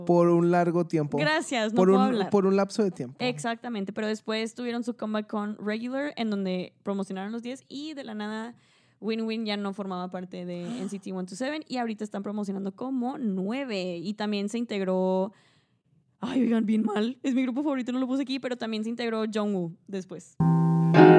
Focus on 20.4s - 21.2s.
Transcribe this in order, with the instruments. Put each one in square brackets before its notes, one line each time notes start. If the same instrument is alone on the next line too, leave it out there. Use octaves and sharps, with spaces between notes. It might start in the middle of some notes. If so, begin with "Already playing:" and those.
Already playing: [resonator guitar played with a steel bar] C3 [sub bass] E3
[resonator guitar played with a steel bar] F3 G#3 C4 D#4 F#4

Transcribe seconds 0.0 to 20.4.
Por un largo tiempo. Gracias, no por, puedo un, hablar. por un lapso de tiempo. Exactamente, pero después tuvieron su comeback con Regular, en donde promocionaron los 10 y de la nada Win-Win ya no formaba parte de NCT 127 y ahorita están promocionando como 9 y también se integró... Ay, oigan, bien mal. Es mi grupo favorito, no lo puse aquí, pero también se integró Jungwoo después.